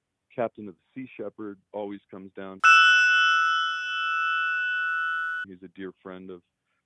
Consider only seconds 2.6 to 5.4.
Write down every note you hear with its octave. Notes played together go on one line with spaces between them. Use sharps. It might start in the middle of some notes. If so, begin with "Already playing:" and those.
E6 F#6 E7